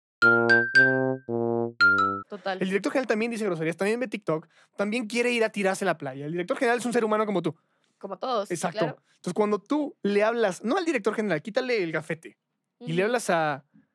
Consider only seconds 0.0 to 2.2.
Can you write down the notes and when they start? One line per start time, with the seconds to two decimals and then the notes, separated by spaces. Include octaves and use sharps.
0.22 A#2 F6
0.50 G6
0.75 C3 G6
1.29 A#2
1.81 G2 F6
1.98 E6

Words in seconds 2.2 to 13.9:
Total. El director general también dice groserías, también ve TikTok, también quiere ir a tirarse a la playa. El director general es un ser humano como tú. Como todos. Exacto. claro. Entonces, cuando tú le hablas, no al director general, quítale el gafete, y le hablas a